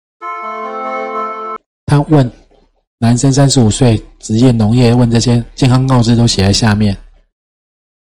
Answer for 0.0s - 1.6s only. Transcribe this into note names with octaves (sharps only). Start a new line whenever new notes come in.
F4 A4
A3 A4
C4 A4
A3 A4
F4
A4
A3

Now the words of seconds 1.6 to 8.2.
他问男生三十五岁，职业农业，问这些健康告知都写在下面。